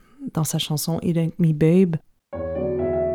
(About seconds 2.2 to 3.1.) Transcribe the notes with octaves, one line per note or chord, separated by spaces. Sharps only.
E2 C#5
D3 F#3 B3 D5
E2 E5
E5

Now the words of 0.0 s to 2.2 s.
dans sa chanson It Ain't Me Babe.